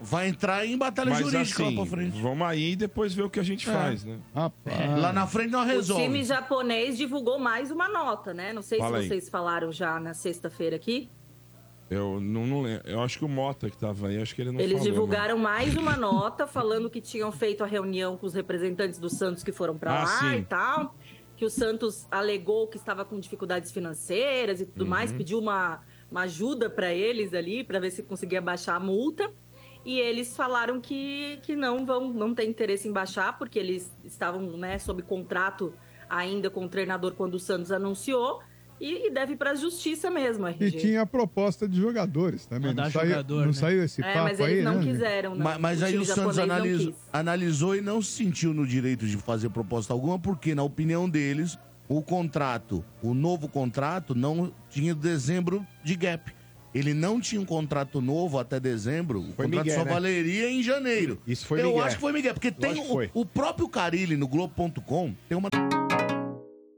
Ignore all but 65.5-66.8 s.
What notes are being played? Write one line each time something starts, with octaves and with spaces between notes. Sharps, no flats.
C#3 F#3 C#4
D#4
B2 F#3 G#4
B4
C#4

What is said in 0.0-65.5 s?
Vai entrar em batalha Mas jurídica assim, lá pra frente. vamos aí e depois ver o que a gente faz, né? Rapaz. Lá na frente nós O resolve. time japonês divulgou mais uma nota, né? Não sei Fala se aí. vocês falaram já na sexta-feira aqui. Eu não, não lembro. Eu acho que o Mota que tava aí, acho que ele não Eles falou, né? divulgaram mais uma nota falando que tinham feito a reunião com os representantes do Santos que foram pra Ah, lá sim. e tal. Que o Santos alegou que estava com dificuldades financeiras e tudo Uhum. mais, pediu uma, uma ajuda pra eles ali, pra ver se conseguia baixar a multa. E eles falaram que, que não vão, não tem interesse em baixar, porque eles estavam né, sob contrato ainda com o treinador quando o Santos anunciou. E, e deve ir pra justiça mesmo, E RG. tinha a proposta de jogadores também. Mandar Não saiu, jogador, não né? saiu esse É, papo mas eles aí, não né? quiseram, não. Ma- Mas, aí time o Santos japonês não analis- quis. analisou e não se sentiu no direito de fazer proposta alguma, porque, na opinião deles, o contrato, o novo contrato, não tinha dezembro de gap. Ele não tinha um contrato novo até dezembro, o Foi contrato Miguel, só né? valeria em janeiro. Isso foi Eu Miguel. acho que foi Miguel, porque tem que o, o próprio Carilli no Globo.com, tem uma